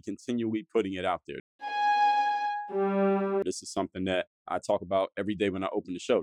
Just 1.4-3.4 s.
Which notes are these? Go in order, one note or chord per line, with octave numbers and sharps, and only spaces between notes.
G#5
G3